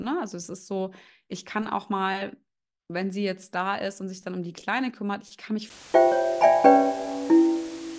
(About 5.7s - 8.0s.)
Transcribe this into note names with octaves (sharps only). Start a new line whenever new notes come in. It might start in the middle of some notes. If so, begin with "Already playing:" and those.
F4 G4 C5 E5 G5
C#5
D5 E5 G5 G#5 B5
C#4 G4 B4 C#5 D5 G5
E4